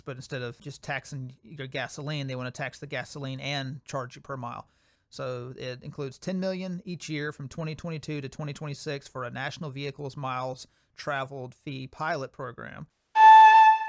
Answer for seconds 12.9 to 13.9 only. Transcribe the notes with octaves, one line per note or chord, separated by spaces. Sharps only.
A5